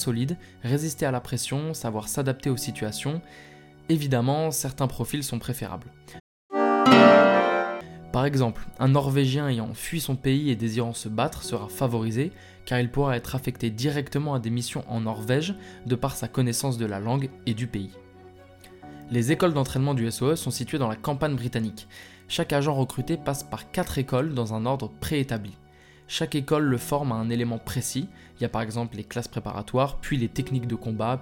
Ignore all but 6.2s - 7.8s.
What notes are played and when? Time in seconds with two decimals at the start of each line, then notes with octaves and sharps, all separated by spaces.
6.52 A#3 D4 G4
6.86 C4
6.91 G3 A3 A#3 D4 A4
7.30 F4 A4 C5 G5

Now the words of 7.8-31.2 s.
Par exemple, un Norvégien ayant fui son pays et désirant se battre sera favorisé car il pourra être affecté directement à des missions en Norvège de par sa connaissance de la langue et du pays. Les écoles d'entraînement du SOE sont situées dans la campagne britannique. Chaque agent recruté passe par quatre écoles dans un ordre préétabli. Chaque école le forme à un élément précis. Il y a par exemple les classes préparatoires, puis les techniques de combat,